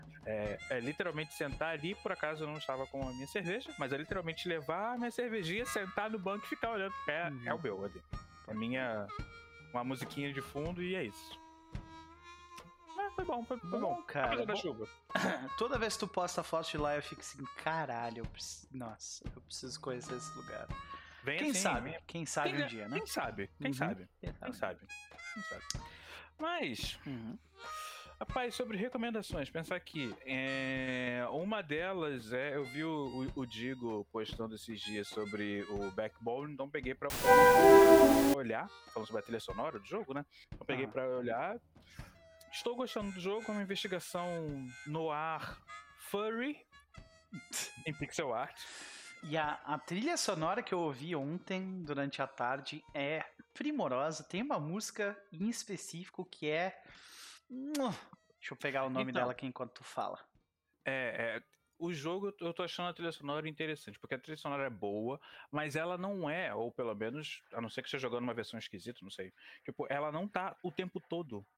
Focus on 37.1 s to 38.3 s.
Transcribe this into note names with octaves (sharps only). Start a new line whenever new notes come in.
B4 G5
E4 G4
C#4